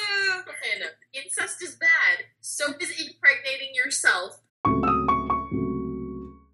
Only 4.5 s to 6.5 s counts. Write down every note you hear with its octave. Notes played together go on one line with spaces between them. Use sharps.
C#2 C3 F#3 A3 C#6
E6
D#6
C#6
C#6
C#2 C3 F#3 A3